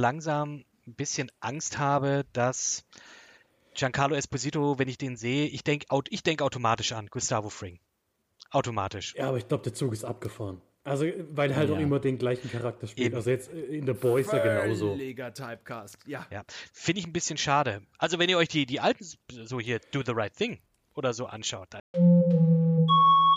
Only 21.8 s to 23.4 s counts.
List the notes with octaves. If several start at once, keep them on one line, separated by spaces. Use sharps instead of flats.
F3
E3
C#6